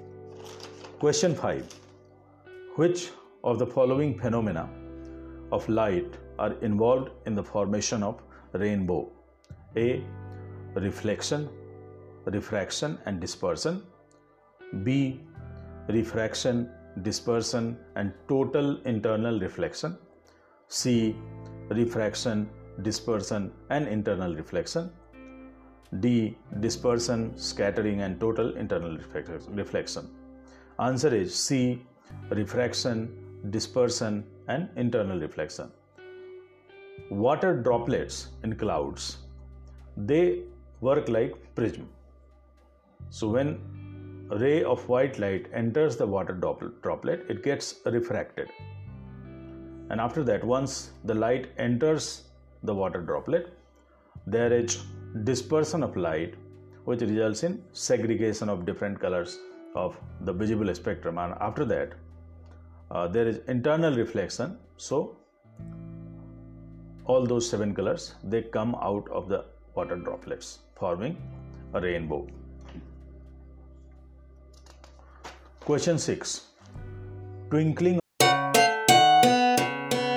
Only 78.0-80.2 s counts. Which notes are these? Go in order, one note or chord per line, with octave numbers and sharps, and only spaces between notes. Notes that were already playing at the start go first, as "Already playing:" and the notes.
C#3 F#5
A3 F5
D#3 F#5
B3
C#3
B3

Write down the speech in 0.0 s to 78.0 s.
Question 5 Which of the following phenomena of light are involved in the formation of rainbow? A. Reflection, refraction, and dispersion. B. Refraction, dispersion, and total internal reflection. C. Refraction, dispersion, and internal reflection. D. Dispersion, scattering, and total internal reflection. Answer is C. Refraction, dispersion, and internal reflection. Water droplets in clouds they work like prism. So when a ray of white light enters the water droplet, it gets refracted. And after that, once the light enters the water droplet, there is dispersion of light which results in segregation of different colors of the visible spectrum. And after that uh, there is internal reflection. So all those seven colors they come out of the water droplets forming a rainbow question 6 twinkling